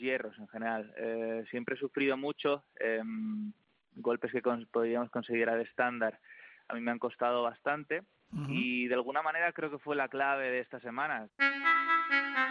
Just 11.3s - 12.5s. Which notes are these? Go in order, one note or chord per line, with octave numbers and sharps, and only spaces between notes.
C#4
E4
E4
C#4
C4